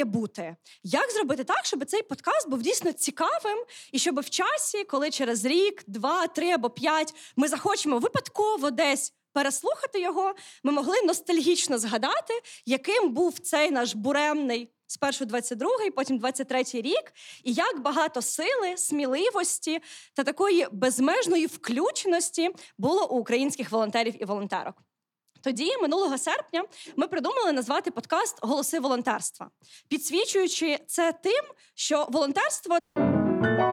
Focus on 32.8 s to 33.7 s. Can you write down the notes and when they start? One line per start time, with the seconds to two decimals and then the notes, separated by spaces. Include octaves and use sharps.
32.96 F#2 C3 G3 A3 B3 D4
33.12 D#3 G#3 B3
33.26 F#3 E4
33.41 A#2 A3 A4 F#6 A6
33.57 F#4 D#5 F#5 B5 C#6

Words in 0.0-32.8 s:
бути? Як зробити так, щоб цей подкаст був дійсно цікавим, і щоб в часі, коли через рік, два, три або п'ять ми захочемо випадково десь переслухати його, ми могли ностальгічно згадати, яким був цей наш буремний спершу 22-й, потім 23-й рік, і як багато сили, сміливості та такої безмежної включеності було у українських волонтерів і волонтерок. Тоді, минулого серпня, ми придумали назвати подкаст Голоси волонтерства, підсвічуючи це тим, що волонтерство